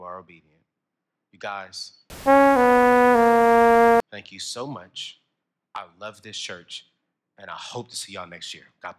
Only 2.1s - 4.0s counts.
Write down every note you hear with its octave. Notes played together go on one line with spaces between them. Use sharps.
C#4
B3
A#3